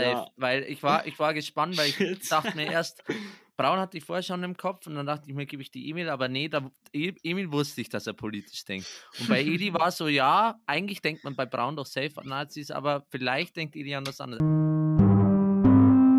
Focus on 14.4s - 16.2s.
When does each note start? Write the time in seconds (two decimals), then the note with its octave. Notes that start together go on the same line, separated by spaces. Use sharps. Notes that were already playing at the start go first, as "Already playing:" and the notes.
Already playing: D#3
14.99 G#2 G3
15.64 G#2 C4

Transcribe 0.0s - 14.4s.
Ja. Weil ich war, ich war gespannt, weil ich dachte mir erst, Braun hatte ich vorher schon im Kopf und dann dachte ich mir, gebe ich die E-Mail, aber nee, da, E- Emil wusste ich, dass er politisch denkt. Und bei Eli war es so, ja, eigentlich denkt man bei Braun doch safe an Nazis, aber vielleicht denkt Eli an was anderes.